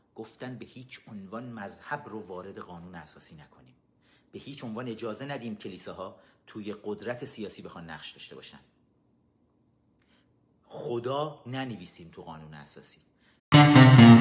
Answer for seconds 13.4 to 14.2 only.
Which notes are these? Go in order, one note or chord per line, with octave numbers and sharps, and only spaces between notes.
D3
C3
A#2